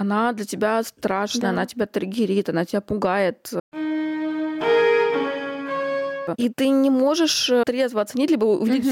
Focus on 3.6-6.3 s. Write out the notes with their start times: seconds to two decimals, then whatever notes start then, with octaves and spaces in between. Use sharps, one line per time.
3.73 D#4
4.61 G#4 A#4
5.12 C#4
5.67 C#5